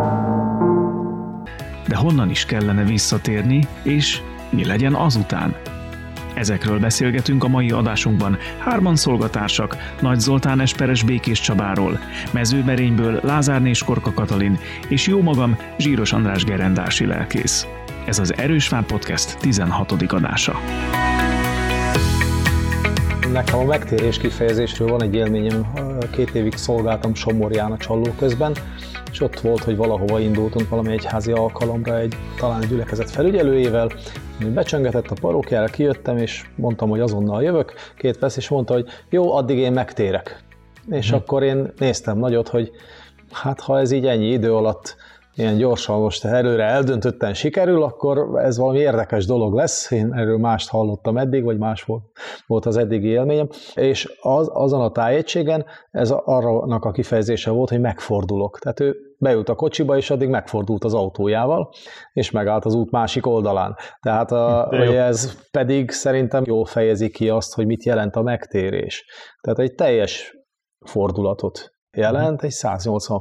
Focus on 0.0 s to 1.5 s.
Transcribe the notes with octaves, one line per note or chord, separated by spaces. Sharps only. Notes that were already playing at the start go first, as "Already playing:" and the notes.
Already playing: A1 G#2
A1
F3